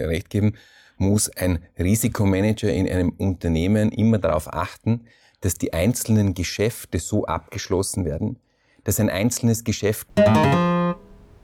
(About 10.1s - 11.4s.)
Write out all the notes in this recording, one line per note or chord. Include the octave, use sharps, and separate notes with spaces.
G#3
A2
D#3
C#3
F3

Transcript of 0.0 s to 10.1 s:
recht geben, muss ein Risikomanager in einem Unternehmen immer darauf achten, dass die einzelnen Geschäfte so abgeschlossen werden, dass ein einzelnes Geschäft